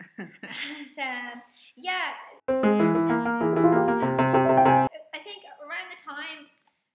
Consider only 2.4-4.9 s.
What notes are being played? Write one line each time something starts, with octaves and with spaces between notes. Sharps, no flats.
C4
G#3
E3
E3
A#3
A#3
E3 G#4
E3 G4
F4
A#3 G4
A#3
C3
C3
C3 G4
C3 E5
G5
C3 G#5